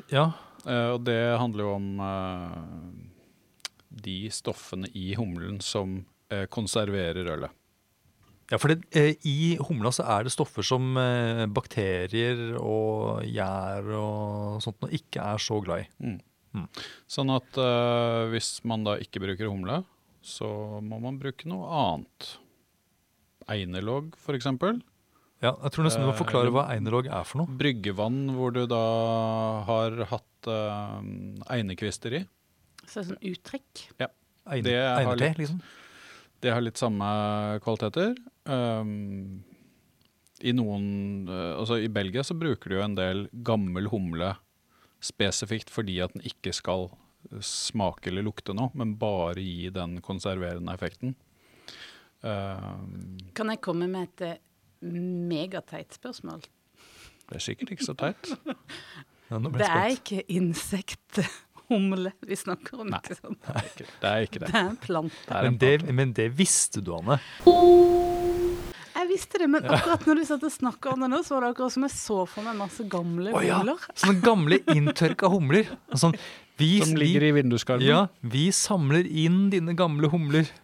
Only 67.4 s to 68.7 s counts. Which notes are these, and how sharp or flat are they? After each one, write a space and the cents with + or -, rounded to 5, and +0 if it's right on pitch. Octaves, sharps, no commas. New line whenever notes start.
F4 +10